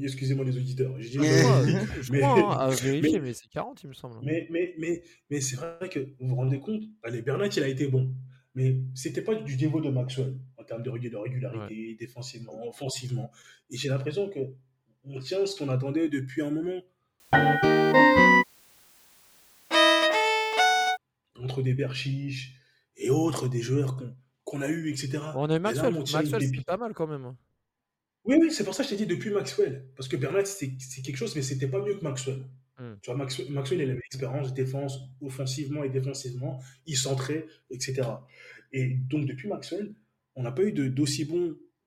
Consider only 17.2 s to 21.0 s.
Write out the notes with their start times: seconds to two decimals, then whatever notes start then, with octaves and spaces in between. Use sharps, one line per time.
17.33 D3 A#3 C#4 G5 F#6 A#6
17.62 D#3 A#3 D#4 G4
17.94 C4 D4 C5 A#5
18.16 F#3 B3 C#4 B5
19.71 E4 D#5
20.11 A4
20.57 F#5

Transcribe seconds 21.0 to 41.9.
entre des Berchiches et autres, des joueurs qu'on a eu, etc. On a eu Maxwell, Maxwell c'est pas mal quand même. Hein. Oui, oui, c'est pour ça que je t'ai dit depuis Maxwell. Parce que Bernat, c'est quelque chose, mais c'était pas mieux que Maxwell. Hmm. Tu vois, Maxwell, Maxwell, il avait l'expérience défense offensivement et défensivement, il centrait, etc. Et donc, depuis Maxwell, on n'a pas eu d'aussi bon,